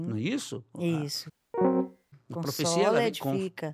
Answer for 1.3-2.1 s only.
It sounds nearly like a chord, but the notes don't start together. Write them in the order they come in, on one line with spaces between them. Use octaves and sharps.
A#4 F#4 F#3 C4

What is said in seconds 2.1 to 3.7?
A, a Consola, profecia ela edifica.